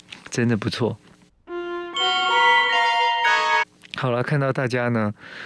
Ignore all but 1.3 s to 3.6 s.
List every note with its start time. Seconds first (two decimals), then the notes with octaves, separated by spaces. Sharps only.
1.49 F4
1.96 F#4 B4 C#6 F6 G7
2.30 B4 A#5 B6
2.69 B4 F5 A#6 F7
3.24 A4 D#5 B5 C#6 F#6 G#6 C#7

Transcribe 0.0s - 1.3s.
真的不错。